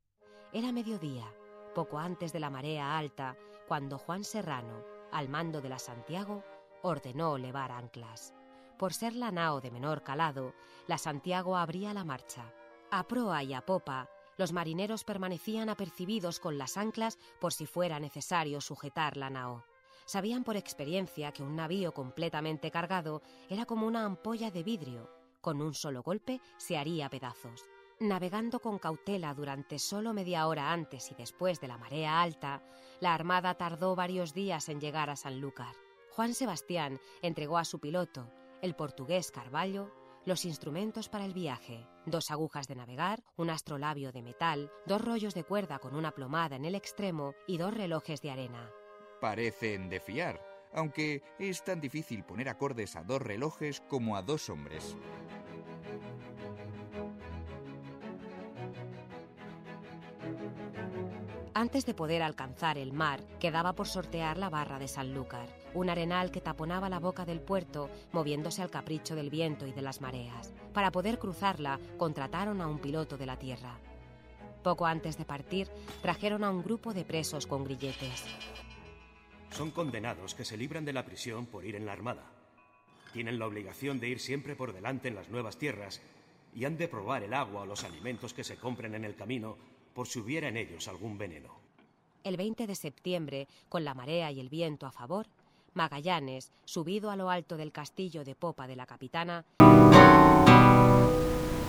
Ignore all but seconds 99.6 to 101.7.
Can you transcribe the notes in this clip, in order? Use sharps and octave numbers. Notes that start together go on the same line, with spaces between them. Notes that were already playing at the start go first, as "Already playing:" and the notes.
Already playing: G2 B2 D#3 G3 B3 E4
F#2 F#3 C4 F#4 A4
B2 G3 B3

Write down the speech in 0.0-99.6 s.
Era mediodía, poco antes de la marea alta, cuando Juan Serrano, al mando de la Santiago, ordenó levar anclas. Por ser la nao de menor calado, la Santiago abría la marcha. A proa y a popa, los marineros permanecían apercibidos con las anclas por si fuera necesario sujetar la nao. Sabían por experiencia que un navío completamente cargado era como una ampolla de vidrio. Con un solo golpe se haría pedazos. Navegando con cautela durante solo media hora antes y después de la marea alta, la Armada tardó varios días en llegar a Sanlúcar. Juan Sebastián entregó a su piloto, el portugués Carballo, los instrumentos para el viaje, dos agujas de navegar, un astrolabio de metal, dos rollos de cuerda con una plomada en el extremo y dos relojes de arena. Parecen de fiar, aunque es tan difícil poner acordes a dos relojes como a dos hombres. Antes de poder alcanzar el mar, quedaba por sortear la barra de Sanlúcar, un arenal que taponaba la boca del puerto, moviéndose al capricho del viento y de las mareas. Para poder cruzarla, contrataron a un piloto de la tierra. Poco antes de partir, trajeron a un grupo de presos con grilletes. Son condenados que se libran de la prisión por ir en la armada. Tienen la obligación de ir siempre por delante en las nuevas tierras y han de probar el agua o los alimentos que se compren en el camino por si hubiera en ellos algún veneno. El 20 de septiembre, con la marea y el viento a favor, Magallanes, subido a lo alto del castillo de popa de la capitana,